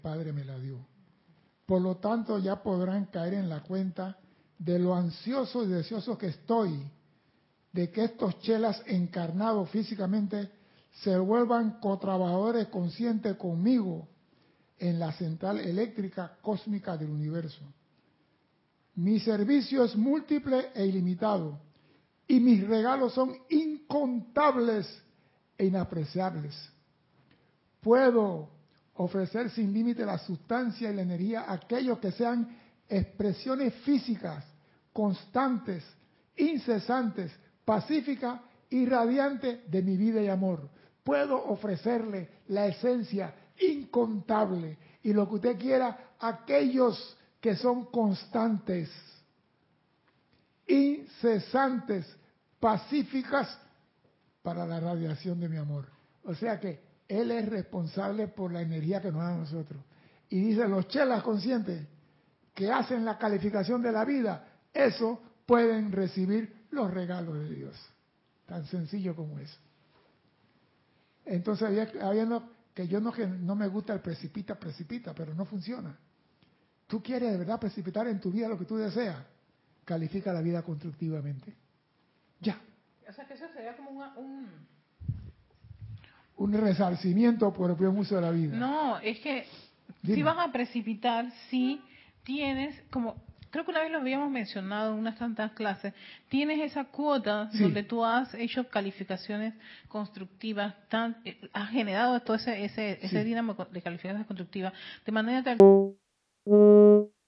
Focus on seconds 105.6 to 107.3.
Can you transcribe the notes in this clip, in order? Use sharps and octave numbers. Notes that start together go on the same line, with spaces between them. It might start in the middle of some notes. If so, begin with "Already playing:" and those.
Already playing: G3
G#3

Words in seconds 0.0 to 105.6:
Padre me la dio. Por lo tanto, ya podrán caer en la cuenta de lo ansioso y deseoso que estoy de que estos chelas encarnados físicamente se vuelvan cotrabajadores conscientes conmigo en la central eléctrica cósmica del universo. Mi servicio es múltiple e ilimitado y mis regalos son incontables e inapreciables. Puedo ofrecer sin límite la sustancia y la energía a aquellos que sean expresiones físicas constantes, incesantes, pacíficas y radiantes de mi vida y amor. Puedo ofrecerle la esencia incontable y lo que usted quiera aquellos que son constantes, incesantes, pacíficas para la radiación de mi amor. O sea que Él es responsable por la energía que nos da a nosotros. Y dice, los chelas conscientes que hacen la calificación de la vida, eso pueden recibir los regalos de Dios. Tan sencillo como eso. Entonces, había, había no- que yo no, que no me gusta el precipita, precipita, pero no funciona. Tú quieres de verdad precipitar en tu vida lo que tú deseas, califica la vida constructivamente. Ya. O sea, que eso sería como una- un, un resarcimiento por el buen uso de la vida. No, es que Dime. si vas a precipitar, si tienes, como creo que una vez lo habíamos mencionado en unas tantas clases, tienes esa cuota Sí. donde tú has hecho calificaciones constructivas, tan, eh, has generado todo ese, ese, ese dinamo de calificaciones constructivas, de manera tal